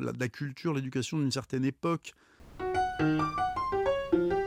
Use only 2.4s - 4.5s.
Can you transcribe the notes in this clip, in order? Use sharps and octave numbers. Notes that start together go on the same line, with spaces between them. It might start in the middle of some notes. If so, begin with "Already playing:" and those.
F#4
F#5
D#3
D6
F#5
C6
G4
C#5
F3
G4